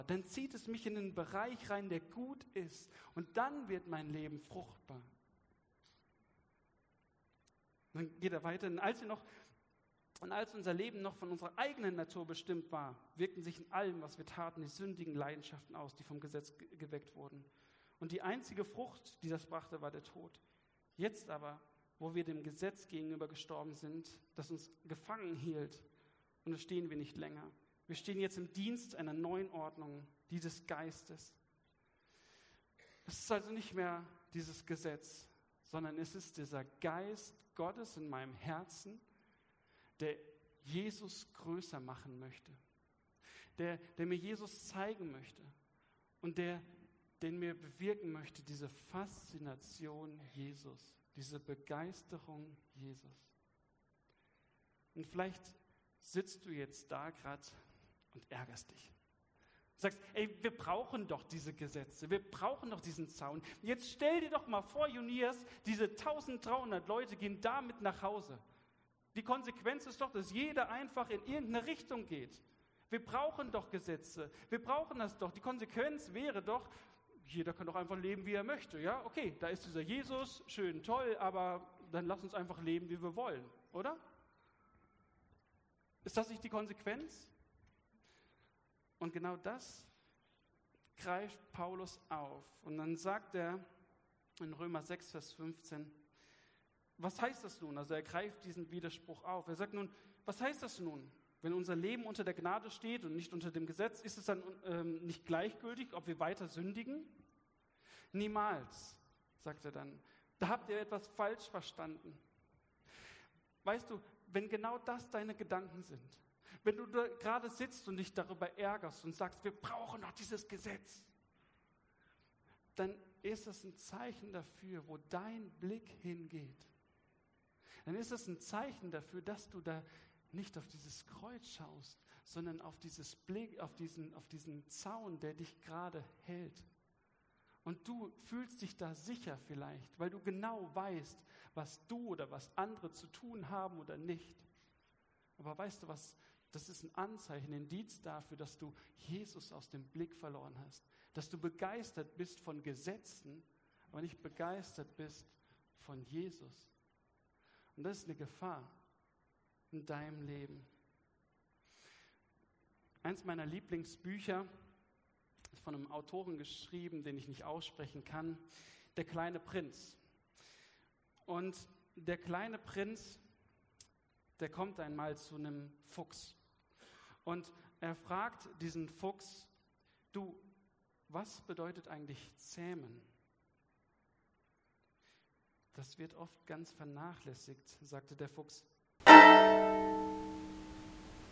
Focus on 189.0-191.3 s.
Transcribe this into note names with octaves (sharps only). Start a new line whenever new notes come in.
G3 D#4 A4 E5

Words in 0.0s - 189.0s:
Dann zieht es mich in einen Bereich rein, der gut ist. Und dann wird mein Leben fruchtbar. Dann geht er weiter. Und als, noch, und als unser Leben noch von unserer eigenen Natur bestimmt war, wirkten sich in allem, was wir taten, die sündigen Leidenschaften aus, die vom Gesetz geweckt wurden. Und die einzige Frucht, die das brachte, war der Tod. Jetzt aber, wo wir dem Gesetz gegenüber gestorben sind, das uns gefangen hielt, und stehen wir nicht länger. Wir stehen jetzt im Dienst einer neuen Ordnung, die des Geistes. Es ist also nicht mehr dieses Gesetz, sondern es ist dieser Geist Gottes in meinem Herzen, der Jesus größer machen möchte, der, der mir Jesus zeigen möchte und der, den mir bewirken möchte, diese Faszination Jesus, diese Begeisterung Jesus. Und vielleicht sitzt du jetzt da gerade und ärgerst dich. Du sagst, ey, wir brauchen doch diese Gesetze, wir brauchen doch diesen Zaun. Jetzt stell dir doch mal vor, Junias, diese 1300 Leute gehen damit nach Hause. Die Konsequenz ist doch, dass jeder einfach in irgendeine Richtung geht. Wir brauchen doch Gesetze, wir brauchen das doch. Die Konsequenz wäre doch, jeder kann doch einfach leben, wie er möchte. Ja, okay, da ist dieser Jesus, schön, toll, aber dann lass uns einfach leben, wie wir wollen, oder? Ist das nicht die Konsequenz? Und genau das greift Paulus auf. Und dann sagt er in Römer 6, Vers 15, was heißt das nun? Also er greift diesen Widerspruch auf. Er sagt nun, was heißt das nun? Wenn unser Leben unter der Gnade steht und nicht unter dem Gesetz, ist es dann ähm, nicht gleichgültig, ob wir weiter sündigen? Niemals, sagt er dann. Da habt ihr etwas falsch verstanden. Weißt du, wenn genau das deine Gedanken sind, wenn du da gerade sitzt und dich darüber ärgerst und sagst, wir brauchen noch dieses Gesetz, dann ist das ein Zeichen dafür, wo dein Blick hingeht. Dann ist das ein Zeichen dafür, dass du da nicht auf dieses Kreuz schaust, sondern auf, dieses Blick, auf, diesen, auf diesen Zaun, der dich gerade hält. Und du fühlst dich da sicher vielleicht, weil du genau weißt, was du oder was andere zu tun haben oder nicht. Aber weißt du was? Das ist ein Anzeichen, ein Indiz dafür, dass du Jesus aus dem Blick verloren hast. Dass du begeistert bist von Gesetzen, aber nicht begeistert bist von Jesus. Und das ist eine Gefahr in deinem Leben. Eins meiner Lieblingsbücher ist von einem Autoren geschrieben, den ich nicht aussprechen kann, Der kleine Prinz. Und der kleine Prinz, der kommt einmal zu einem Fuchs. Und er fragt diesen Fuchs, du, was bedeutet eigentlich zähmen? Das wird oft ganz vernachlässigt, sagte der Fuchs.